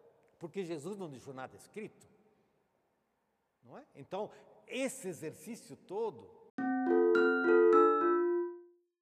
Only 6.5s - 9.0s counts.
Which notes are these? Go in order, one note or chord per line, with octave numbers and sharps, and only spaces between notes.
C4
F4 A4
C4 F6
F4 A4
D4 E6
F4